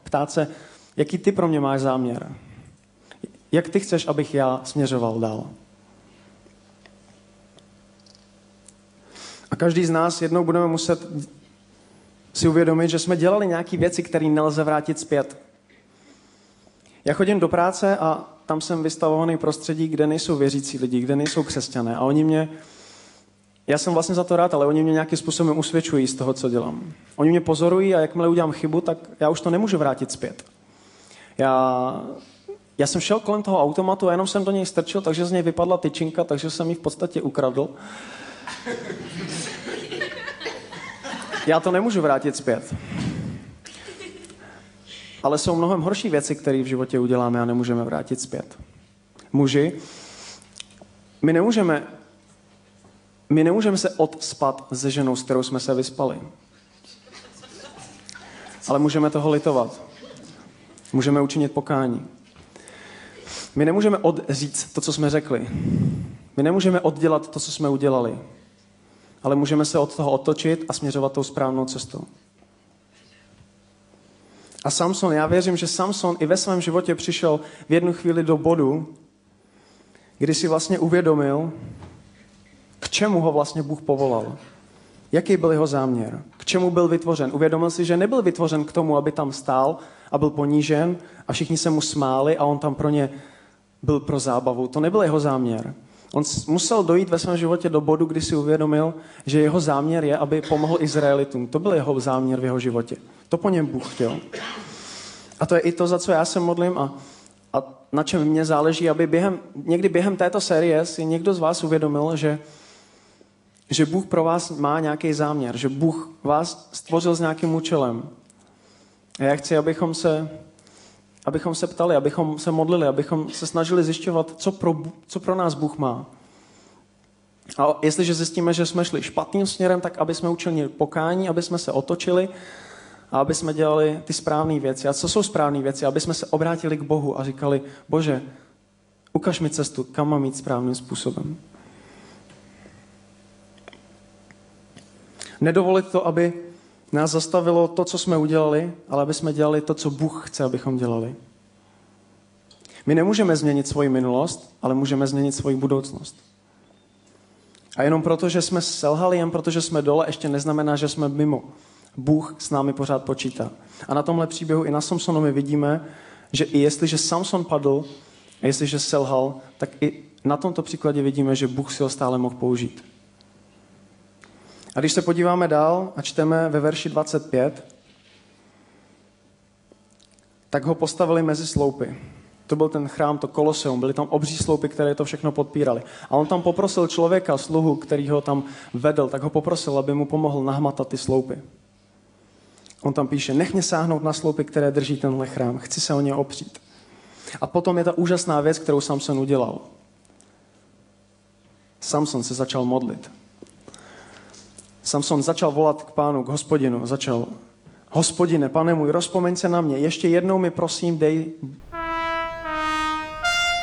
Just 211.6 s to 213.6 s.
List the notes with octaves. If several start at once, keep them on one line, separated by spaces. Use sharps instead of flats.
E4
D#4
F5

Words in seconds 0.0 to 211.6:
Ptát se, jaký ty pro mě máš záměr? Jak ty chceš, abych já směřoval dál? A každý z nás jednou budeme muset si uvědomit, že jsme dělali nějaké věci, které nelze vrátit zpět. Já chodím do práce a tam jsem vystavovaný prostředí, kde nejsou věřící lidi, kde nejsou křesťané. A oni mě, já jsem vlastně za to rád, ale oni mě nějakým způsobem usvědčují z toho, co dělám. Oni mě pozorují a jakmile udělám chybu, tak já už to nemůžu vrátit zpět. Já, já jsem šel kolem toho automatu a jenom jsem do něj strčil, takže z něj vypadla tyčinka, takže jsem ji v podstatě ukradl. Já to nemůžu vrátit zpět. Ale jsou mnohem horší věci, které v životě uděláme a nemůžeme vrátit zpět. Muži, my nemůžeme, my nemůžeme se odspat se ženou, s kterou jsme se vyspali. Ale můžeme toho litovat. Můžeme učinit pokání. My nemůžeme odříct to, co jsme řekli. My nemůžeme oddělat to, co jsme udělali. Ale můžeme se od toho otočit a směřovat tou správnou cestou. A Samson, já věřím, že Samson i ve svém životě přišel v jednu chvíli do bodu, kdy si vlastně uvědomil, k čemu ho vlastně Bůh povolal. Jaký byl jeho záměr? K čemu byl vytvořen? Uvědomil si, že nebyl vytvořen k tomu, aby tam stál a byl ponížen a všichni se mu smáli a on tam pro ně byl pro zábavu. To nebyl jeho záměr. On musel dojít ve svém životě do bodu, kdy si uvědomil, že jeho záměr je, aby pomohl Izraelitům. To byl jeho záměr v jeho životě. To po něm Bůh chtěl. A to je i to, za co já se modlím a, a na čem mě záleží, aby během, někdy během této série si někdo z vás uvědomil, že, že Bůh pro vás má nějaký záměr, že Bůh vás stvořil s nějakým účelem. A já chci, abychom se, abychom se ptali, abychom se modlili, abychom se snažili zjišťovat, co pro, co pro nás Bůh má. A jestliže zjistíme, že jsme šli špatným směrem, tak aby jsme učinili pokání, aby jsme se otočili a aby jsme dělali ty správné věci. A co jsou správné věci? Aby jsme se obrátili k Bohu a říkali, Bože, ukaž mi cestu, kam mám jít správným způsobem. Nedovolit to, aby nás zastavilo to, co jsme udělali, ale aby jsme dělali to, co Bůh chce, abychom dělali. My nemůžeme změnit svoji minulost, ale můžeme změnit svoji budoucnost. A jenom proto, že jsme selhali, jen proto, že jsme dole, ještě neznamená, že jsme mimo. Bůh s námi pořád počítá. A na tomhle příběhu i na Samsonovi vidíme, že i jestliže Samson padl, a jestliže selhal, tak i na tomto příkladě vidíme, že Bůh si ho stále mohl použít. A když se podíváme dál a čteme ve verši 25, tak ho postavili mezi sloupy. To byl ten chrám, to koloseum, byly tam obří sloupy, které to všechno podpírali. A on tam poprosil člověka, sluhu, který ho tam vedl, tak ho poprosil, aby mu pomohl nahmatat ty sloupy. On tam píše, nech mě sáhnout na sloupy, které drží tenhle chrám, chci se o ně opřít. A potom je ta úžasná věc, kterou Samson udělal. Samson se začal modlit. Samson začal volat k pánu, k hospodinu, začal, hospodine, pane můj, rozpomeň se na mě, ještě jednou mi prosím dej